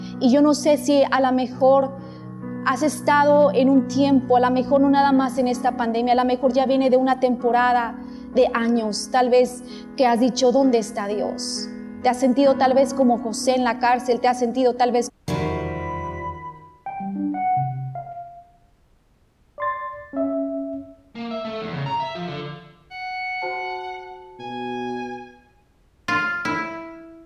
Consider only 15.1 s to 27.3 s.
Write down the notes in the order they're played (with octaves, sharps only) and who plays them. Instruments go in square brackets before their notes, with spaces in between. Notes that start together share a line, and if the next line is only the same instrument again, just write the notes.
[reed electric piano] E2 [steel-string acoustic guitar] C3 F3 G3 [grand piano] D#3 F#4 A#4 [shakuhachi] B5
[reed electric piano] G5
G3
D4
F#5
C3
F5
D5 C6 A6
C#4 E5
[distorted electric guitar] A#3
E5
A3
E2
C#3
A#5
E5
F3
D3
[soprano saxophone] F#5
[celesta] F#4 C5 A5
[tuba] B2 [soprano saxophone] G#5
[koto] F4
E4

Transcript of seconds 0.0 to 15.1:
y yo no sé si a lo mejor has estado en un tiempo, a lo mejor no nada más en esta pandemia, a lo mejor ya viene de una temporada de años, tal vez que has dicho, ¿dónde está Dios? Te has sentido tal vez como José en la cárcel, te has sentido tal vez